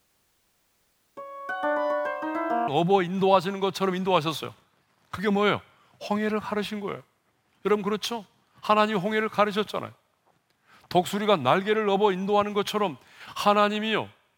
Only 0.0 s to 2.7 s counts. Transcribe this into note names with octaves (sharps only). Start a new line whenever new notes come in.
C#5
F#5
D4
B5
C#6
C5
D#4
E4
A#3